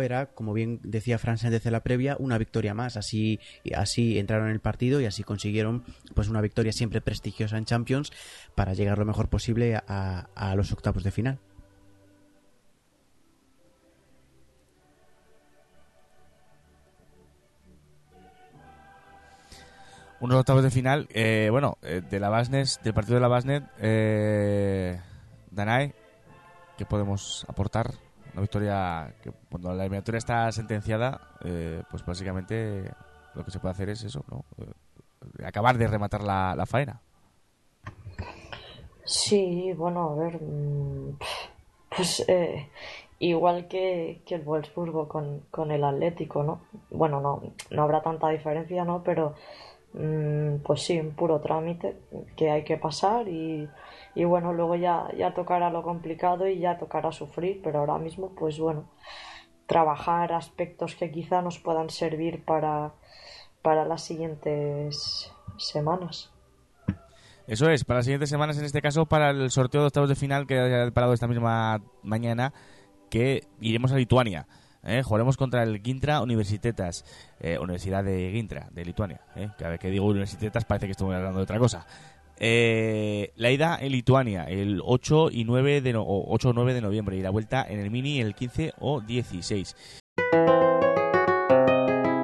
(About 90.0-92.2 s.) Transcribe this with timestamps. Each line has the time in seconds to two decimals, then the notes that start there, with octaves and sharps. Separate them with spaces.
90.18 B4
90.32 E3
90.47 C4
90.61 C5
90.82 C#5
90.96 G#4
91.14 F#4
91.28 F#4
91.50 C3
91.67 D#5
91.88 G#4
92.04 E4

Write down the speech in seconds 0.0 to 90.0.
era, como bien decía Fran Sánchez en la previa, una victoria más. Así, así entraron en el partido y así consiguieron pues una victoria siempre prestigiosa en Champions para llegar lo mejor posible a, a los octavos de final. Unos octavos de final, eh, bueno, eh, de la Basnes, del partido de la Basnet, eh, Danae, ¿qué podemos aportar? Una victoria que cuando la eliminatoria está sentenciada, eh, pues básicamente lo que se puede hacer es eso, ¿no? Eh, acabar de rematar la, la faena. Sí, bueno, a ver, mm, pues eh, igual que, que el Wolfsburgo con, con el Atlético, ¿no? Bueno, no, no habrá tanta diferencia, ¿no? Pero pues sí, un puro trámite que hay que pasar y, y bueno, luego ya, ya tocará lo complicado y ya tocará sufrir, pero ahora mismo, pues bueno, trabajar aspectos que quizá nos puedan servir para, para las siguientes semanas. Eso es, para las siguientes semanas, en este caso, para el sorteo de octavos de final que ha parado esta misma mañana, que iremos a Lituania. ¿Eh? Jugaremos contra el Gintra Universitetas, eh, Universidad de Gintra, de Lituania. ¿eh? Cada vez que digo Universitetas parece que estoy hablando de otra cosa. Eh, la ida en Lituania el 8 y 9 de no- o 8 o 9 de noviembre y la vuelta en el Mini el 15 o 16.